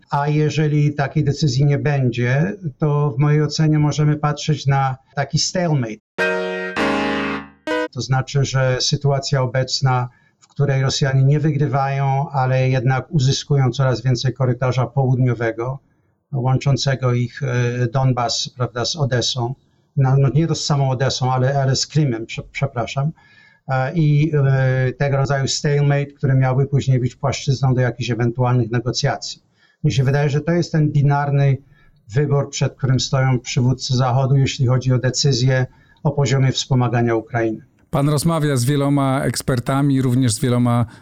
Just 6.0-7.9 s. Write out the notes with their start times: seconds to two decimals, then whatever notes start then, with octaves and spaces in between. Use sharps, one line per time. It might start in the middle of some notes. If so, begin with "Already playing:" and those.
6.18 F#3 A#4 D#5 G6 A#6 D#7
6.76 D#2 D#3 G#3 C#4
7.67 D#4 B4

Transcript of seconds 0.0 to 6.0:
A jeżeli takiej decyzji nie będzie, to w mojej ocenie możemy patrzeć na taki stalemate,